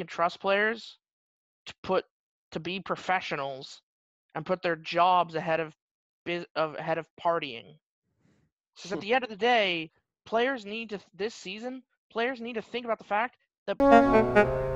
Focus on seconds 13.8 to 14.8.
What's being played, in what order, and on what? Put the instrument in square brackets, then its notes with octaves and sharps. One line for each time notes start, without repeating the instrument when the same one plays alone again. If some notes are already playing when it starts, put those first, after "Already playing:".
Already playing: [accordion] C#4
[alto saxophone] A#3
[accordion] B2
[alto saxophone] A3
[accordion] C3 [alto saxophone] G#3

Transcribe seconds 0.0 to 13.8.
can trust players to put to be professionals and put their jobs ahead of biz, of ahead of partying. Because at the end of the day players need to this season players need to think about the fact that